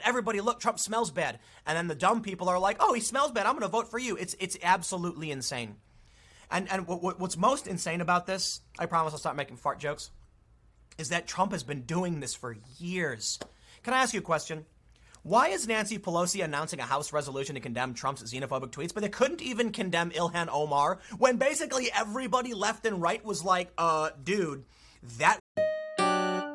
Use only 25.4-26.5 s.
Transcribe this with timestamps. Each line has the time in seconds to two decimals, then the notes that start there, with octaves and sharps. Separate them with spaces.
25.57 D#5
25.99 F#3 D4 G4 F#6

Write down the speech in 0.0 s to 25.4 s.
Everybody, look, Trump smells bad." And then the dumb people are like, "Oh, he smells bad. I'm going to vote for you." It's it's absolutely insane. And and what, what's most insane about this, I promise I'll stop making fart jokes, is that Trump has been doing this for years. Can I ask you a question? Why is Nancy Pelosi announcing a House resolution to condemn Trump's xenophobic tweets, but they couldn't even condemn Ilhan Omar when basically everybody left and right was like, uh, dude, that